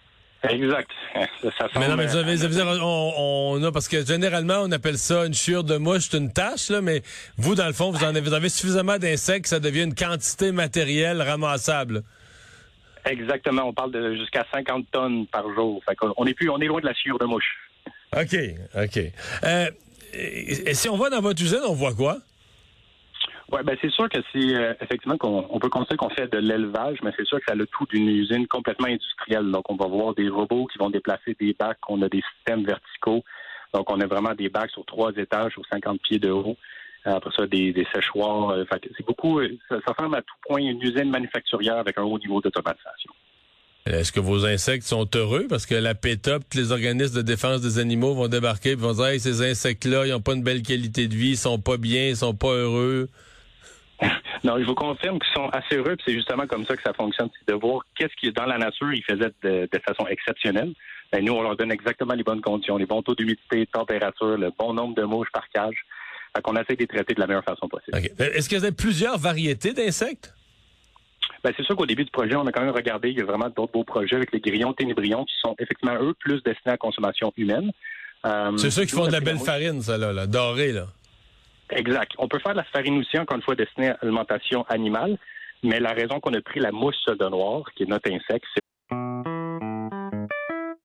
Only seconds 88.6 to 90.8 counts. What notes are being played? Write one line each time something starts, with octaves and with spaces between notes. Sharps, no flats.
B2
E3
A2
G3
G#2
D5
E4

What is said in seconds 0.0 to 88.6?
Exact. Ça mais non, mais ça veut, dire, on, a, parce que généralement, on appelle ça une chure de mouche, c'est une tâche, là, mais vous, dans le fond, vous en avez, vous avez suffisamment d'insectes que ça devient une quantité matérielle ramassable. Exactement. On parle de jusqu'à 50 tonnes par jour. Fait on est plus, on est loin de la chure de mouche. OK, OK. Euh, et si on va dans votre usine, on voit quoi? Oui, ben c'est sûr que c'est euh, effectivement qu'on on peut constater qu'on fait de l'élevage, mais c'est sûr que ça a le tout d'une usine complètement industrielle. Donc, on va voir des robots qui vont déplacer des bacs, on a des systèmes verticaux. Donc, on a vraiment des bacs sur trois étages, sur 50 pieds de haut. Après ça, des, séchoirs. Euh, c'est beaucoup, euh, ça, ça à tout point une usine manufacturière avec un haut niveau d'automatisation. Est-ce que vos insectes sont heureux? Parce que la PETA, les organismes de défense des animaux vont débarquer et vont dire hey, ces insectes-là, ils n'ont pas une belle qualité de vie, ils sont pas bien, ils sont pas heureux. non, je vous confirme qu'ils sont assez heureux, c'est justement comme ça que ça fonctionne, c'est de voir qu'est-ce qui, dans la nature, ils faisaient de, façon exceptionnelle. Ben, nous, on leur donne exactement les bonnes conditions, les bons taux d'humidité, de température, le bon nombre de mouches par cage. Fait qu'on essaie de les traiter de la meilleure façon possible. Est-ce qu'il y a plusieurs variétés d'insectes? Ben, c'est sûr qu'au début du projet, on a quand même regardé, il y a vraiment d'autres beaux projets avec les grillons ténébrions qui sont effectivement, eux, plus destinés à la consommation humaine. Euh, c'est ceux qui font de la belle farine, ça, là, là dorée, là. Exact. On peut faire de la farine aussi, encore une fois, destinée à l'alimentation animale. Mais la raison qu'on a pris la mousse de noir, qui est notre insecte, c'est